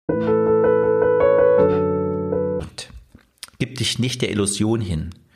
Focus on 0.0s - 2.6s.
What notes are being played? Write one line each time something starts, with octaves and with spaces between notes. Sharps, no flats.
A2 E3 B4
A4
A4
B4
A4
B4
C#5
B4
F#2 D3 A4
B4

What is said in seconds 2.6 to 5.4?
und gib dich nicht der Illusion hin,